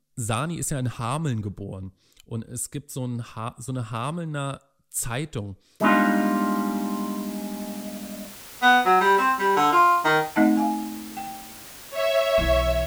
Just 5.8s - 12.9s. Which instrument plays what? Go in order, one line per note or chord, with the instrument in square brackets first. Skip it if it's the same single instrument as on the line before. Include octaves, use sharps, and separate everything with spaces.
[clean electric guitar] G3 G#3 B3 D4 D#4 F4
[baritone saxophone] B3
F#3
G3
C4
G3
D3
F4
D#3
[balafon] A3 C4 D#4 D#5 F#5 A5
F5 G#5
G5
[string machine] C#5 E5
[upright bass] B1 E3